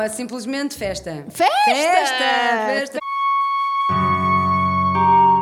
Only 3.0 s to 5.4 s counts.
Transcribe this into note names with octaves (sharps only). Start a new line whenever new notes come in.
C#6
F#2 C#3
G4 A#5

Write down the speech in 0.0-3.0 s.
É simplesmente festa. Festa! Festa! Festa!